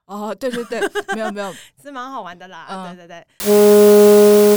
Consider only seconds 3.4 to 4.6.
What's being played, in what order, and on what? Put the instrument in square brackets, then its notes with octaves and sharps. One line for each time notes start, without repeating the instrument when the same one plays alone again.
[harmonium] G#3